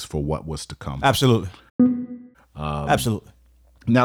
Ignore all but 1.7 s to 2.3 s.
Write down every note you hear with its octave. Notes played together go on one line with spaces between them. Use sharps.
B3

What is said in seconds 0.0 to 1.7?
for what was to come. Absolutely,